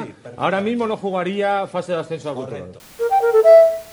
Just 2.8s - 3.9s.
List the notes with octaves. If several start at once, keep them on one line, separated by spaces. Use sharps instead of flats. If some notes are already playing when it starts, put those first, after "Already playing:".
A#4
G5
A#4
A4
E5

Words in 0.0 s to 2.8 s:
Sí. Ahora mismo no jugaría fase de ascenso a cultural.